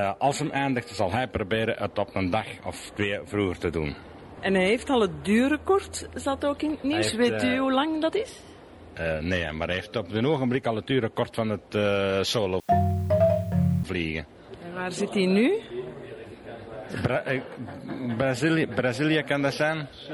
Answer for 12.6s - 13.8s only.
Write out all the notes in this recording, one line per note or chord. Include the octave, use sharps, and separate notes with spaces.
F#2 D#3 G3 F5
G#2 F3 D#5
E5
D#5
F#2 C#3 F3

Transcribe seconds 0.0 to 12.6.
als hem eindigt, zal hij proberen het op een dag of twee vroeger te doen. En hij heeft al het duurrecord, zat ook in het nieuws. Heeft, Weet u hoe lang dat is? Uh, nee, maar hij heeft op een ogenblik al het duurrecord van het uh, solo